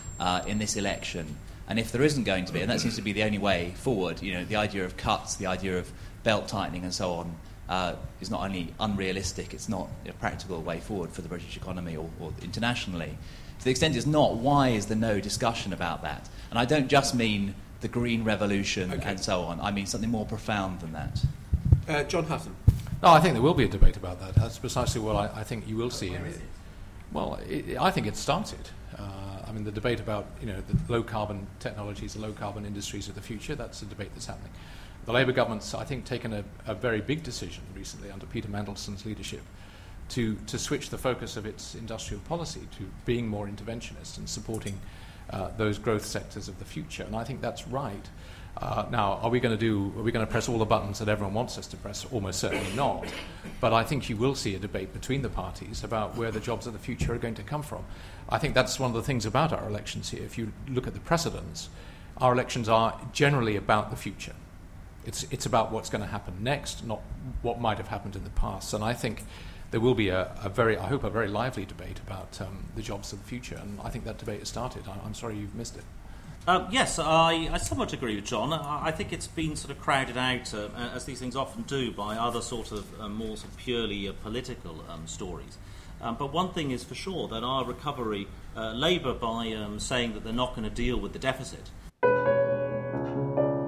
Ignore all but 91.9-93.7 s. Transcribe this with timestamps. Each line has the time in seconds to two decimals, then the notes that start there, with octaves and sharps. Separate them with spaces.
92.03 E1 B4
92.26 E1 C#5
92.48 E1
92.71 E1
92.93 C#2
93.16 C#3
93.37 C#2 D5